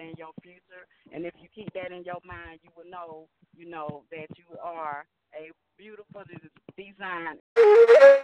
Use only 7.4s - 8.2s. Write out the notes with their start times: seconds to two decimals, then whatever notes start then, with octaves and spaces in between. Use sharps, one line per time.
7.57 A#4
7.64 G#4
7.75 A#4
7.88 A#4
7.95 D#5
8.00 C#5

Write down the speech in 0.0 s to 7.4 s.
in your future, and if you keep that in your mind, you will know, you know, that you are a beautiful design,